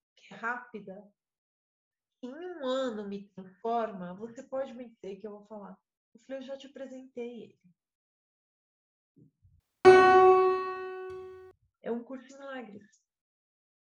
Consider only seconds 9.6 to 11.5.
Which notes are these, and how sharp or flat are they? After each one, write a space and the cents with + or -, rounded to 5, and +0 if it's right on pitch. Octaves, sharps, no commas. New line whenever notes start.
F#4 +15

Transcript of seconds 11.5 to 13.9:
É um curso de milagres.